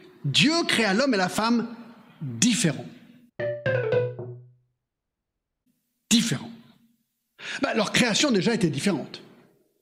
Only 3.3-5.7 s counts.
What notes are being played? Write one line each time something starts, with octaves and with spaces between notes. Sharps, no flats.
B2 D5
B2 C5
B4
A4
B2 B4
B2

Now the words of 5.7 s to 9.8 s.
Différents. Ben, leur création déjà était différente.